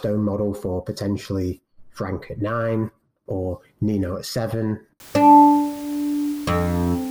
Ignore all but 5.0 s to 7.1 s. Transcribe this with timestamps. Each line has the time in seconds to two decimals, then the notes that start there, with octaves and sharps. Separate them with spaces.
5.15 D4
6.47 F2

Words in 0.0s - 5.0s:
stone model for potentially Frank at nine or Nino at seven.